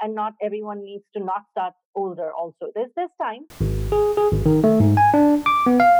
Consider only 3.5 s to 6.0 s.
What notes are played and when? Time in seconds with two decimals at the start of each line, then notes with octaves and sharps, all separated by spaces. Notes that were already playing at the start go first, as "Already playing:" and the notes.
3.61 G#1
3.92 G#4
4.17 G#4
4.32 G#1
4.46 D#3
4.64 A3
4.80 G#2
4.97 G#5
5.14 D4
5.46 D6
5.66 B3
5.80 F5